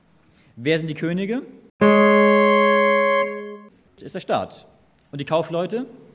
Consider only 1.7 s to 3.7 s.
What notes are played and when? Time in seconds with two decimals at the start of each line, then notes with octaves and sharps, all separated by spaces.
1.81 G#3 C#5 C6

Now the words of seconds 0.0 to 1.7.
Wer sind die Könige?